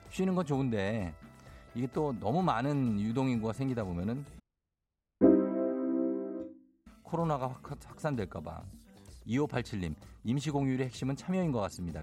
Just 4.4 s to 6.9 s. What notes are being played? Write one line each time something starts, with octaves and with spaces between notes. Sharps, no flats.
G3 C4 D#4 E4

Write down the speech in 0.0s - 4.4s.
쉬는 건 좋은데 이게 또 너무 많은 유동인구가 생기다 보면은